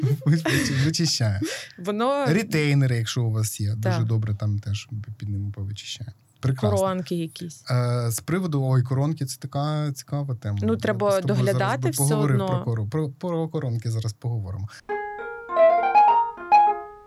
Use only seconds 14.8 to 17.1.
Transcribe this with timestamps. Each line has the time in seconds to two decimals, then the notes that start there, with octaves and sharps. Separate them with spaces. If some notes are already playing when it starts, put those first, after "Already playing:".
14.89 G#4
15.18 A#4
15.49 F4
15.56 E5
15.69 F5
15.77 A#4
15.83 G5
15.95 G#5
16.07 G#4 A#5
16.37 F4
16.52 G#5
16.67 G#4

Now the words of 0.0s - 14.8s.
вичищає. Воно Ретейнери, якщо у вас є, дуже добре там теж під ними повичищає. Прекрасно. коронки якісь. Е, з приводу ой, коронки, це така цікава тема. Ну, треба тобою доглядати все одно. Про, коро- про, про коронки зараз поговоримо.